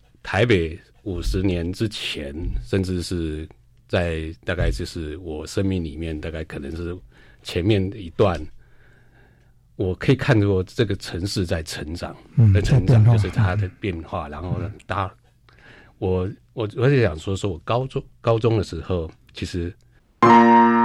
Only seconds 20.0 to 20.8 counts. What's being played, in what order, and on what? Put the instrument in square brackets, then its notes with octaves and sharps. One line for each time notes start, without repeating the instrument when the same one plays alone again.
[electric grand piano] A#2 C6
A#5